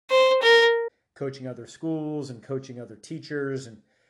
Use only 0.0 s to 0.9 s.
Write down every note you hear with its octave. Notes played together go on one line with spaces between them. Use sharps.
C5
A#4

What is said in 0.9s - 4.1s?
coaching other schools and coaching other teachers and